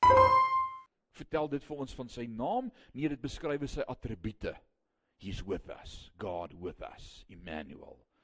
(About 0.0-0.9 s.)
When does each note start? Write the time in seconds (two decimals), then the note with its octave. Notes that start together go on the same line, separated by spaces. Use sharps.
0.03 B5
0.10 C5
0.17 C6